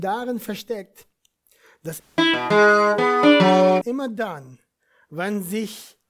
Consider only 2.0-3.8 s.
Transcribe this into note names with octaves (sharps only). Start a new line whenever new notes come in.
E4
B2
G#3
B3
D4
F#3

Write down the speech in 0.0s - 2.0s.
darin versteckt, dass